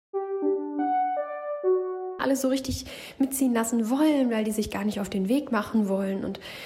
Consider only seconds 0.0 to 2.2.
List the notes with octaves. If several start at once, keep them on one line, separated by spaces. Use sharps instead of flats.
G4
D4
F#5
D5
F#4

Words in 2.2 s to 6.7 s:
alle so richtig mitziehen lassen wollen, weil die sich gar nicht auf den Weg machen wollen und